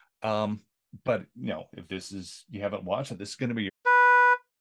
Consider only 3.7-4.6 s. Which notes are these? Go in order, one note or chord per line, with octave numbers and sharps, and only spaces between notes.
B4